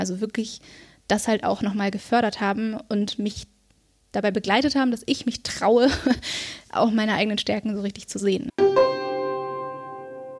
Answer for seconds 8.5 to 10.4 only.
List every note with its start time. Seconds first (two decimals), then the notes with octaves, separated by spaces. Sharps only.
8.58 G4
8.76 C5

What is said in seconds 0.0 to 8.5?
Also wirklich das halt auch nochmal gefördert haben und mich dabei begleitet haben, dass ich mich traue, auch meine eigenen Stärken so richtig zu sehen.